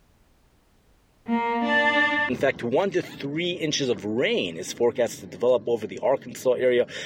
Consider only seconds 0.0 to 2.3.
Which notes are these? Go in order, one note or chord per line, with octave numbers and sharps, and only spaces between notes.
A#3
D4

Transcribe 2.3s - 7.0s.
In fact, one to three inches of rain is forecast to develop over the Arkansas area.